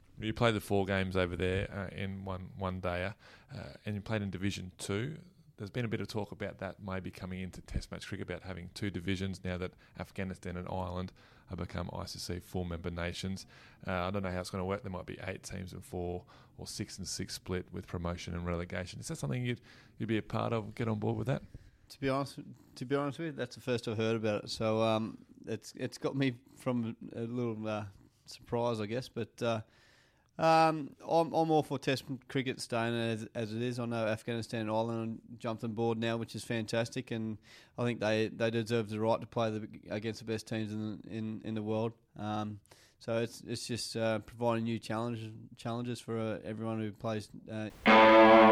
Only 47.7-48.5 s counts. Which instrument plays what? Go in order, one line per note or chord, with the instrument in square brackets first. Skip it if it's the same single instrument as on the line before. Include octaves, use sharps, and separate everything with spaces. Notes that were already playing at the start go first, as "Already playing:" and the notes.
[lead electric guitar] A2